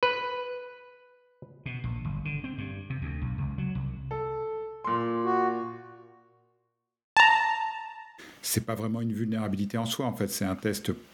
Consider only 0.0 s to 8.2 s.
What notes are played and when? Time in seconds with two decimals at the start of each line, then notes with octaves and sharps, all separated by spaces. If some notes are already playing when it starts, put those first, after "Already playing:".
0.03 B4
1.66 B2
1.84 A#1
2.05 G1
2.25 D3
2.44 C4
2.58 G2
2.90 C3
3.02 D2
3.22 B1
3.38 C#2
3.58 F#3
3.75 C2
4.11 A4
4.84 A#2 C6
5.25 F#4
7.17 A5 A#5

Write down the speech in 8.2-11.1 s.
C'est pas vraiment une vulnérabilité en soi, en fait, c'est un test